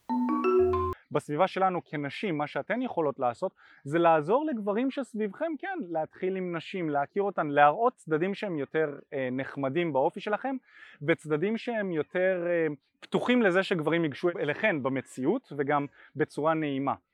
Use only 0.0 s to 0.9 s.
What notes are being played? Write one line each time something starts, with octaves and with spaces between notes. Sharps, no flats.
B3
D#4
F#4
F2
C6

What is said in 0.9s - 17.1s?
בסביבה שלנו כנשים, מה שאתן יכולות לעשות זה לעזור לגברים שסביבכם, כן, להתחיל עם נשים, להכיר אותן, להראות צדדים שהם יותר אה, נחמדים באופי שלכם וצדדים שהם יותר אה, פתוחים לזה שגברים ייגשו אליכן במציאות וגם בצורה נעימה.